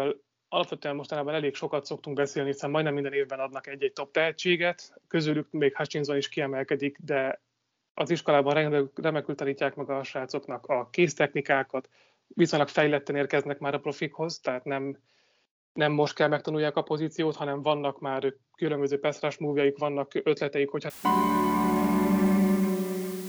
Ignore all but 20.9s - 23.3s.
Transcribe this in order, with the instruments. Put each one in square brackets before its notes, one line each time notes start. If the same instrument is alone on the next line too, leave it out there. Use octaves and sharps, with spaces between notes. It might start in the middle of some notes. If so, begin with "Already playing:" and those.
[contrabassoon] D2 [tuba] F#3 [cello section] G3 [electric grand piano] F#5 B5 C6